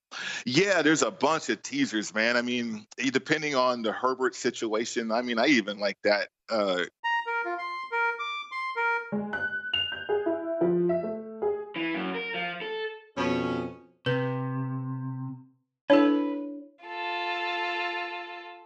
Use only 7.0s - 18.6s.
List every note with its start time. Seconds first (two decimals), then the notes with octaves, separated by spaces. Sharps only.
7.04 A#5
7.27 A#4
7.45 F4
7.58 C6
7.91 A#4
8.19 D6
8.52 C6
8.76 A#4
9.12 G#3
9.33 F#6
9.73 F7
9.92 G6
10.09 G#4
10.26 E4
10.61 F3
10.89 E5
11.03 A3
11.42 G#4
11.76 E3
11.94 F#2
12.15 A#4
12.34 F3
12.61 A4
13.17 F2 B2 C#4
14.06 C3 B4
15.90 D4 E4 A4 B4 C#5
16.85 F4 A4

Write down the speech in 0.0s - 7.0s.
Yeah, there's a bunch of teasers, man. I mean, depending on the Herbert situation, I mean, I even like that uh,